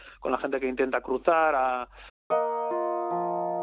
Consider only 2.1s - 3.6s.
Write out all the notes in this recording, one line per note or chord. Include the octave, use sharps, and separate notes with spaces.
A#3 D#5 F#5
F4
F3